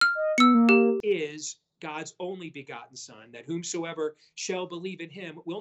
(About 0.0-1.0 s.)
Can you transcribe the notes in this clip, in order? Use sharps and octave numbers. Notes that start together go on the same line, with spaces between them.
F6
D#5
B3 E6 C#7
A#3
G4